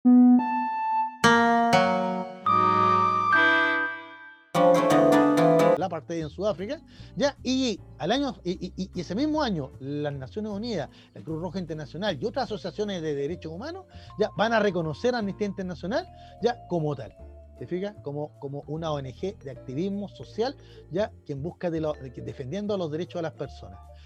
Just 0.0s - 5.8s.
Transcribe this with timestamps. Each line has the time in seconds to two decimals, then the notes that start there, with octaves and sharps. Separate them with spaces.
0.05 B3
0.39 A5
1.24 A#3
1.73 F#3
2.46 G#2 F#3 D#4 D6 D#6
3.33 D4 E4 B4 G6
4.55 F3 G3 C#4 D4
4.74 A3 C#4 E4 C5
4.90 E2 D3 E3 B3 D#5
5.12 D4 D#4 G#4 B4 D5 E5
5.37 E3 B3 E4 F4
5.59 F3 G#3 D4 E4